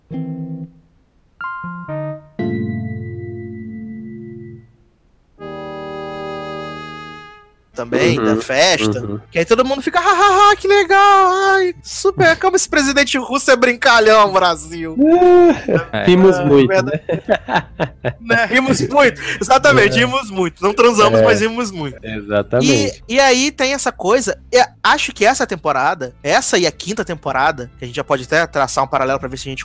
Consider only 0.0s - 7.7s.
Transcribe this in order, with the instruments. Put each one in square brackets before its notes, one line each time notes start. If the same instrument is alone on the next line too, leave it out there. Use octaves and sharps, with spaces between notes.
[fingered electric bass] D#3 E3 C4
[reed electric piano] C6 F6
[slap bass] F3
[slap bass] D3 [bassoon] D#4
[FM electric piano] G2 A#2 C#3 A3 F4 B6
[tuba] D#2 [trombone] G3 [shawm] G#4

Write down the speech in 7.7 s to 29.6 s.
Também, Uhum, da festa. Uhum. Que aí todo mundo fica, hahaha, que legal, ai, super, como esse presidente russo é brincalhão, Brasil. É. Rimos É, muito, né? Né? Rimos muito, exatamente, rimos muito. Não transamos, É. mas rimos muito. Exatamente. E, e aí tem essa coisa, eu acho que essa temporada, essa e a quinta temporada, que a gente já pode até traçar um paralelo pra ver se a gente